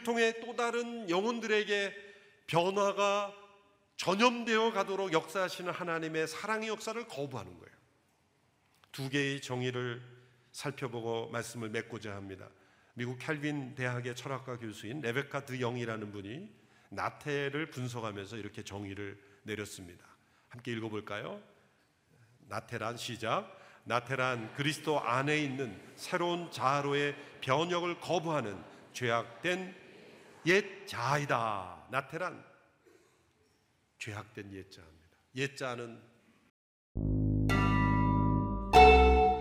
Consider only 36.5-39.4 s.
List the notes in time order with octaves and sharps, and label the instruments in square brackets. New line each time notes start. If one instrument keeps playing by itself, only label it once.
[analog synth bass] G#1
[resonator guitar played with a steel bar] G3
[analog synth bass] C2 [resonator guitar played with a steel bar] A4 F#5 A5